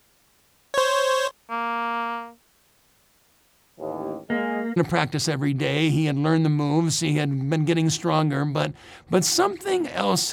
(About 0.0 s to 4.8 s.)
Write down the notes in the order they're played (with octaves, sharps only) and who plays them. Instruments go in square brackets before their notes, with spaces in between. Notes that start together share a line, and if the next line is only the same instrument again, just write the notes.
[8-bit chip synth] C5 C#5
[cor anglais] A#3
[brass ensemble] A1 D#2
[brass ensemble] G#3 [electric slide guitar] A#3